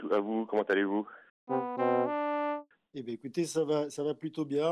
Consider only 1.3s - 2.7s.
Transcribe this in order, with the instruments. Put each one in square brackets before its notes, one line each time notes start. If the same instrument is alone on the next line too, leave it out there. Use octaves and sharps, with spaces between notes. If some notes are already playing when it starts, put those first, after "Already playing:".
[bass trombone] C3 [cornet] B3
[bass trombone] B2 [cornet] C4
[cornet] D4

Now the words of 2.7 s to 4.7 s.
Eh bien, écoutez, ça va, ça va plutôt bien.